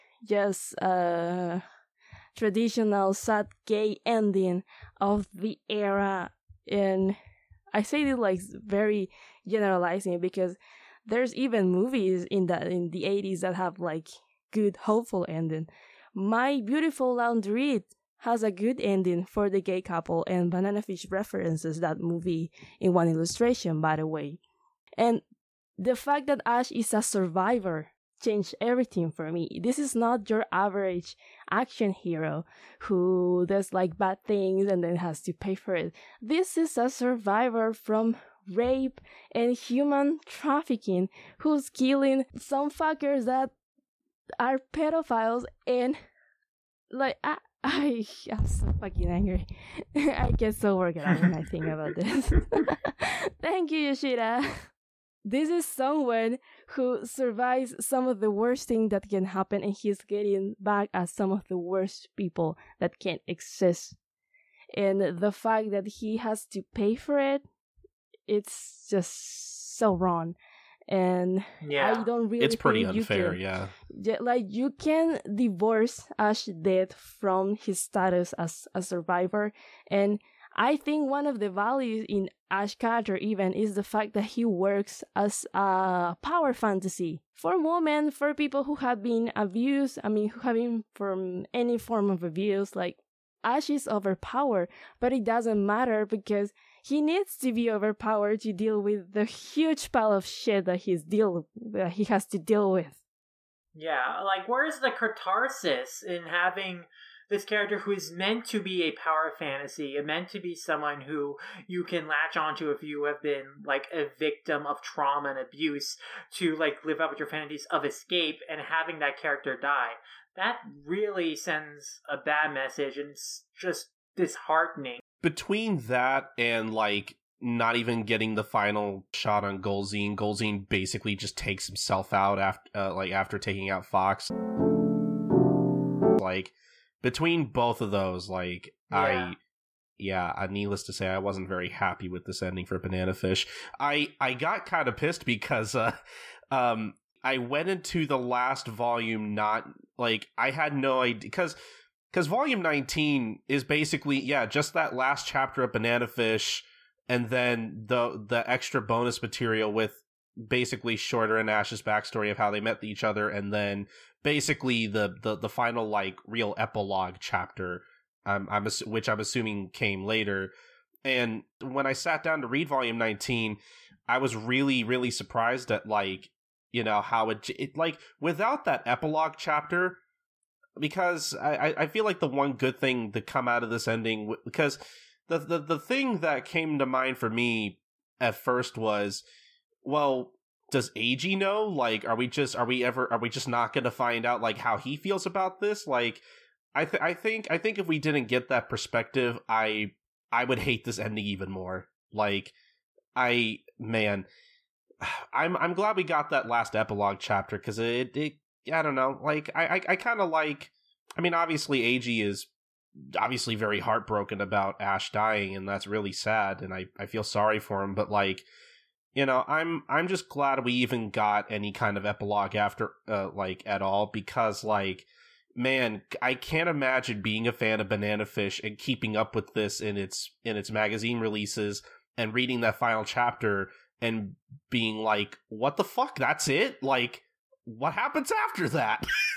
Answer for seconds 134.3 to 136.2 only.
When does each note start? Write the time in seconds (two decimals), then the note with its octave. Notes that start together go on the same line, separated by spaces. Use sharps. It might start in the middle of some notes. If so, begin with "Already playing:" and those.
Already playing: F#3 A3 C4
134.57 C#3 F3 A3 D4
135.30 C3 F3 A#3 D4 F#4
136.01 F#3 A3 C#4 E4 G4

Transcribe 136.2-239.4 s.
Like between both of those, like Yeah. I yeah, uh, needless to say, I wasn't very happy with this ending for Banana Fish. I I got kind of pissed because uh, um, I went into the last volume not like I had no idea because because volume nineteen is basically yeah just that last chapter of Banana Fish, and then the the extra bonus material with basically Shorter and Ash's backstory of how they met each other, and then basically the the the final like real epilogue chapter um, I'm ass- which I'm assuming came later. And when I sat down to read volume 19, I was really really surprised at like you know how it, it like without that epilogue chapter because I I- feel like the one good thing to come out of this ending because the the the thing that came to mind for me at first was well does Eiji know like are we just are we ever are we just not going to find out like how he feels about this like I th- I think I think if we didn't get that perspective, I I would hate this ending even more. Like I man, I'm I'm glad we got that last epilogue chapter because it, it I don't know like I I, I kind of like I mean obviously Eiji is obviously very heartbroken about Ash dying and that's really sad and I I feel sorry for him but like you know i'm i'm just glad we even got any kind of epilogue after uh, like at all because like man i can't imagine being a fan of banana fish and keeping up with this in its in its magazine releases and reading that final chapter and being like what the fuck that's it like what happens after that